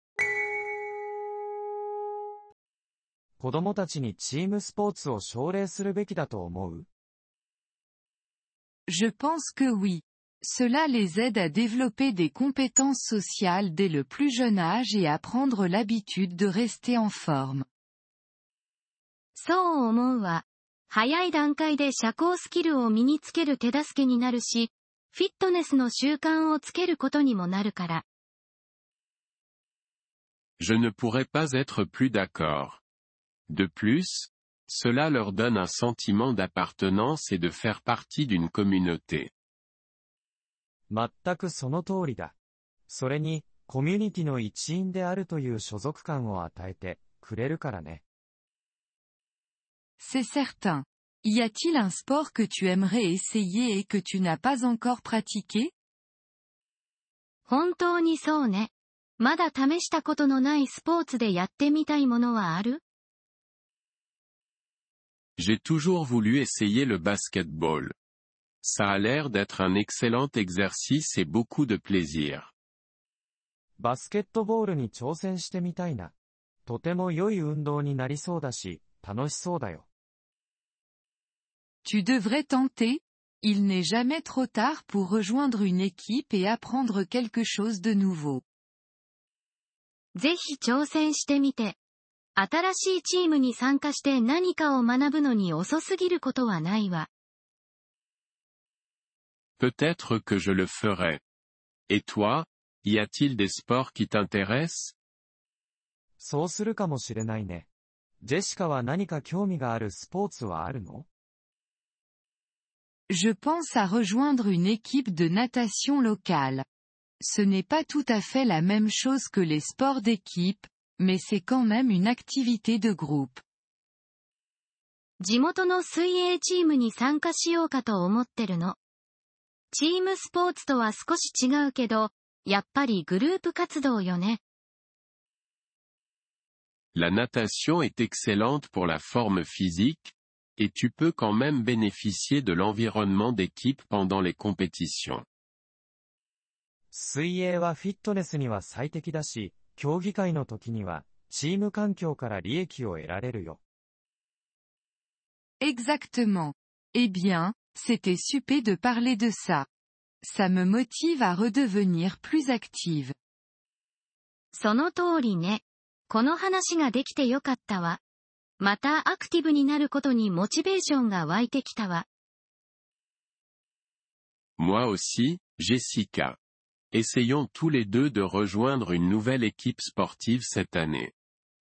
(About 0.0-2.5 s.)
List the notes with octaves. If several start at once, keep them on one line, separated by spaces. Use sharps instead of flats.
G#4 B6 C#7